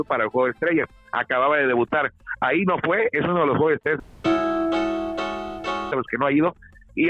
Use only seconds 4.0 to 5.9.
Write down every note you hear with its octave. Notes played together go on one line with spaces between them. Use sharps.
G#3 C#4 E4 F#4 A4
G#3 C#4 F#4 A4
G#3 C#4 F#4 A4
G#3 C#4 F#4 A4